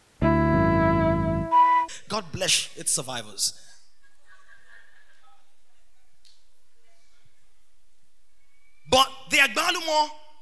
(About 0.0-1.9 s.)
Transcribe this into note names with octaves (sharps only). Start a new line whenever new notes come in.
D2 E4
G#1 F#2
B5